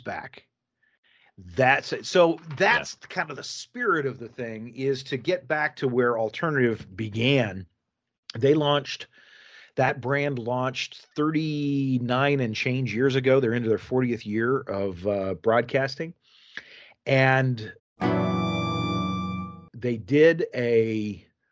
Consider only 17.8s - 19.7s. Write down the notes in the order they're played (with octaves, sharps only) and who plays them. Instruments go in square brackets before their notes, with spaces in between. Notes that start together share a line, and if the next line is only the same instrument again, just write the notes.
[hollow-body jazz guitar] F#2 B3 [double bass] A#2 E3 [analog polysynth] F#3 D4 E4 [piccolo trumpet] D6